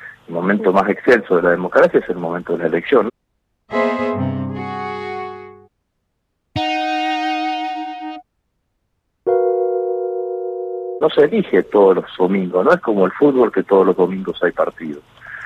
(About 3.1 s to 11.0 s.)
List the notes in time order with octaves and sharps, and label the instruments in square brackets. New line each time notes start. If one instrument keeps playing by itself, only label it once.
[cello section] A#3 B3 G#4 C5 D#5 E5
G2 C3
F#4 G#4
[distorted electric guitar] D#4 [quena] F#5
[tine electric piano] F#4 A#4 B4 F5